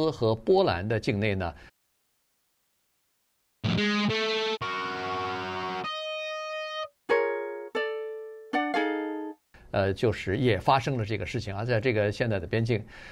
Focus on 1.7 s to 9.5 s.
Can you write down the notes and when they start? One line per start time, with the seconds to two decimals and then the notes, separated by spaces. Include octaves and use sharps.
3.65 F2 A2
3.78 G#3
4.10 A3
4.62 F#4 A#4
5.84 D#5
7.09 F4 G#4 A#4 C#5
7.75 A4 D5
8.53 D4 D5 F#5
8.74 D#4 G#4 A4 F5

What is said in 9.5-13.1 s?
呃，就是也发生了这个事情啊，在这个现在的边境，